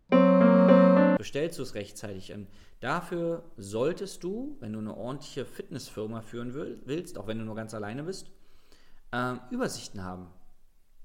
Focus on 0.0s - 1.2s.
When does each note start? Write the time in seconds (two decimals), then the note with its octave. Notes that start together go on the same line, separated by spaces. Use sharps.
0.12 F#3 C4
0.41 A#3
0.68 C4
0.96 D4